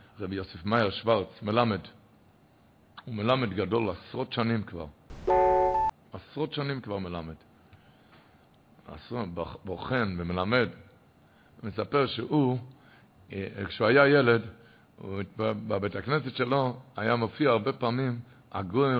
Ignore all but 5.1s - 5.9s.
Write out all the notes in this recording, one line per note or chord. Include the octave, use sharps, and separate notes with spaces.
F#4 A4 C#5 F#5 A5
A5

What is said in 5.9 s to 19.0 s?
עשרות שנים כבר מלמד. עשרות, בוחן ומלמד. מספר שהוא, אה, כשהוא היה ילד, בבית הכנסת שלו היה מופיע הרבה פעמים הגויים